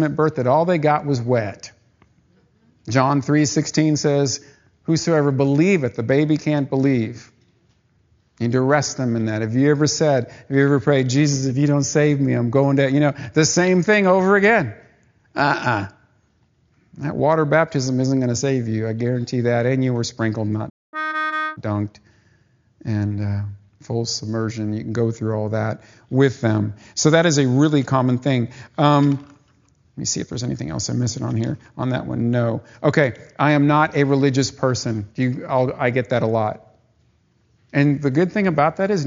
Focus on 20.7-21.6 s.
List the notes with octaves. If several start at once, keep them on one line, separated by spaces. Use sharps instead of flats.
D#4
D#4
D#4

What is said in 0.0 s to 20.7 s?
at birth, that all they got was wet. John 3:16 says, Whosoever believeth, the baby can't believe. You need to arrest them in that. Have you ever said, have you ever prayed, Jesus, if you don't save me, I'm going to, you know, the same thing over again? Uh uh-uh. uh That water baptism isn't going to save you. I guarantee that. And you were sprinkled, not